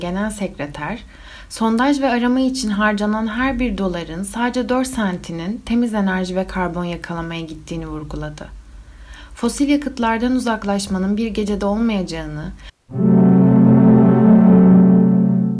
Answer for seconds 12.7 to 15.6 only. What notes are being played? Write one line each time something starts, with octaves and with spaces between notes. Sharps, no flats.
C3 F#3 A3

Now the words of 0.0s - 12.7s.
Genel Sekreter, sondaj ve arama için harcanan her bir doların sadece 4 sentinin temiz enerji ve karbon yakalamaya gittiğini vurguladı fosil yakıtlardan uzaklaşmanın bir gecede olmayacağını,